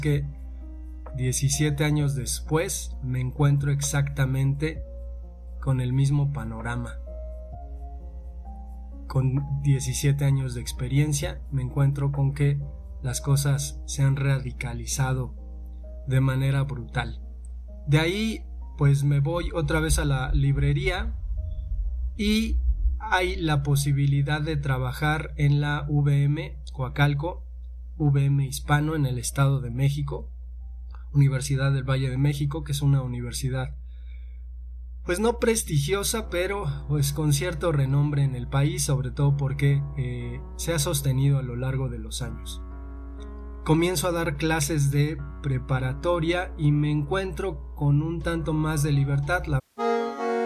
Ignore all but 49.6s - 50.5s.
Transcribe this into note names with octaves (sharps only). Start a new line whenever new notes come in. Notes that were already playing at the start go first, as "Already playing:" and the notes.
A#3 G#4
C#4
A#3 F#4